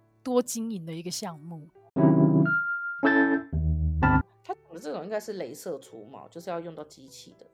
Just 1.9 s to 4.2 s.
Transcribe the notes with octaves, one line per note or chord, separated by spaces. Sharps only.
C3 D#3 F#3 C#4 E4
F6
C#4 E4 A4 E6 G6 A6
D#2
G1 C#2 C4 A5 B5 F6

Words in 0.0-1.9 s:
多经营的一个项目。